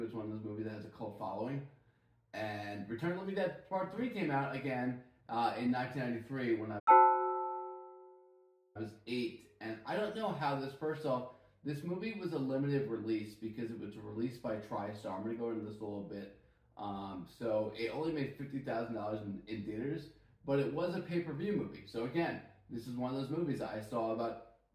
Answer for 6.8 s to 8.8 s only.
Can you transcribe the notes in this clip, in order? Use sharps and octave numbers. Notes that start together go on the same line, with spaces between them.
F#4 C5 G5 A5 E6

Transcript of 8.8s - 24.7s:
was eight, and I don't know how this. First off, this movie was a limited release because it was released by TriStar. I'm gonna go into this a little bit. Um, so it only made fifty thousand dollars in in theaters, but it was a pay per view movie. So again, this is one of those movies I saw about